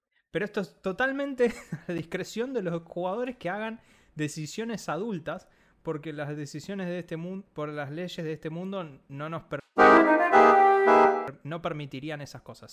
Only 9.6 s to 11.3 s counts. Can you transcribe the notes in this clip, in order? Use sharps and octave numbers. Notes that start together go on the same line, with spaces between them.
G#3 C4 D#4 F#4 G4 A#4
E4
D#4
F4
A#3 D#4 G4 G#4 B4 E5
A#3 D#4 G#4 B4 E5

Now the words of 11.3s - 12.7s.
no permitirían esas cosas.